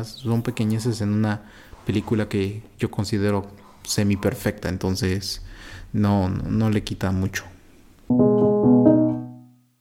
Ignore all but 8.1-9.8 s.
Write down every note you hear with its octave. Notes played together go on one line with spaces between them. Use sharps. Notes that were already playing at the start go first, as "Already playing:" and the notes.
Already playing: B2
G#3
G#3
B2
D#4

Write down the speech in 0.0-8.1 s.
son pequeñeces en una película que yo considero semi perfecta, entonces no, no le quita mucho.